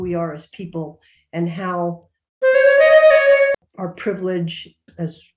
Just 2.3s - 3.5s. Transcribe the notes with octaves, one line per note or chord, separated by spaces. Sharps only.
C5
C#5
C#5
D#5
D#5
D#5
C#5
C#5